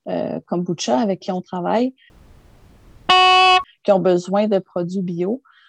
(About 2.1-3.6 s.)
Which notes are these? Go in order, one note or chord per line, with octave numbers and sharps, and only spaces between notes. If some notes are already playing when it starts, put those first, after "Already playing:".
F#4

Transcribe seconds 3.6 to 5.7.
qui ont besoin de produits bio.